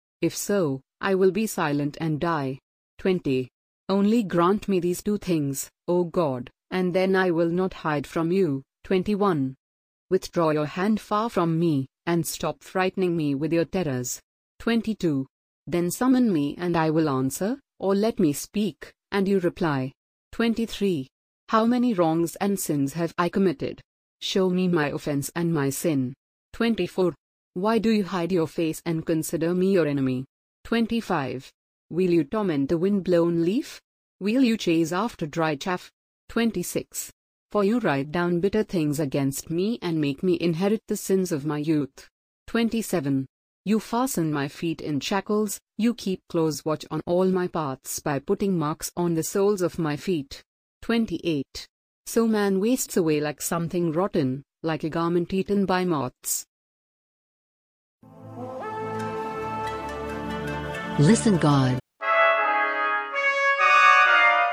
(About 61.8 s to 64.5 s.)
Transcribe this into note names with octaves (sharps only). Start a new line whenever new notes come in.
D4 G#4 C#5 E5
C#4 D#4 G#4
C#5
F#4 C#5 D5 D6 D#6
D#4 B4 D5 F5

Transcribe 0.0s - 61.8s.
If so, I will be silent and die. 20. Only grant me these two things, O God, and then I will not hide from you. 21. Withdraw your hand far from me, and stop frightening me with your terrors. 22. Then summon me and I will answer, or let me speak, and you reply. 23. How many wrongs and sins have I committed? Show me my offense and my sin. 24. Why do you hide your face and consider me your enemy? 25. Will you torment the wind-blown leaf? Will you chase after dry chaff? 26. For you write down bitter things against me and make me inherit the sins of my youth. 27. You fasten my feet in shackles, you keep close watch on all my paths by putting marks on the soles of my feet. 28. So man wastes away like something rotten, like a garment eaten by moths. Listen God.